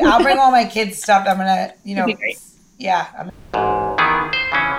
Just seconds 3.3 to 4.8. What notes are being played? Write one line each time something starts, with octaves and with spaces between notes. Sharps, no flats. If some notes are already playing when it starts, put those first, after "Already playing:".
A1 G#2
D#3 E3 B3 G#4
C5
C#3 E3 C#4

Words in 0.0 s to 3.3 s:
I'll bring all my kids' stuff. I'm gonna, you know, yeah, I'm